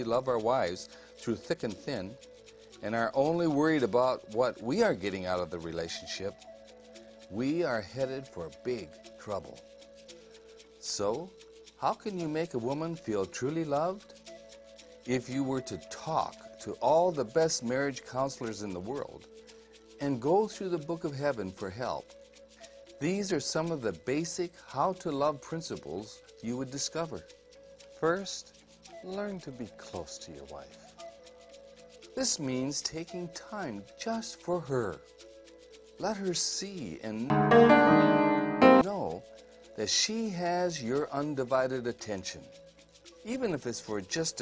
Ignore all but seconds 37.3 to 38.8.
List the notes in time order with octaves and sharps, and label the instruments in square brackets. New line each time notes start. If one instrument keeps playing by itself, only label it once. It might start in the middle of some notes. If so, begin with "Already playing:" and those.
Already playing: [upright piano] D2 D3 G#3 D#4
[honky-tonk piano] A#3
D4
[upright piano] D#3 G#3 D#4
[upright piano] G3 A#3 D#4 A#4 [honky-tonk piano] C4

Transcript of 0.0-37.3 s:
love our wives through thick and thin, and are only worried about what we are getting out of the relationship, we are headed for big trouble. So, how can you make a woman feel truly loved? If you were to talk to all the best marriage counselors in the world and go through the book of heaven for help. These are some of the basic how to love principles you would discover. First, learn to be close to your wife. This means taking time just for her. Let her see and